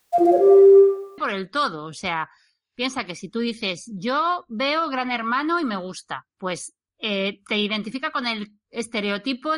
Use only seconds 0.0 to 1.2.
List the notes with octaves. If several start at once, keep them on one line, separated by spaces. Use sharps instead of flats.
F5
F4
F5
C#5
G4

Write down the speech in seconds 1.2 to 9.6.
por el todo. O sea, piensa que si tú dices, yo veo Gran Hermano y me gusta, pues eh, te identifica con el estereotipo